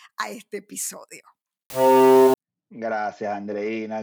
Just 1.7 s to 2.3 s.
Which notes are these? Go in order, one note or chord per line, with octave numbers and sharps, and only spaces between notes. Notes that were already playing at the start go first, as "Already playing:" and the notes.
C3